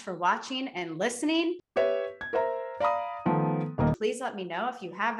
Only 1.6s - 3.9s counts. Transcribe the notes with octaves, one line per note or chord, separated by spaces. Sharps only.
G4 B4 C#5 E5
G#6
A#4 C5 E5 A#5
D5 F5 A#5 B5 D#6
D#3 F3 A3 B3
D#1 D#3 A#3 D#5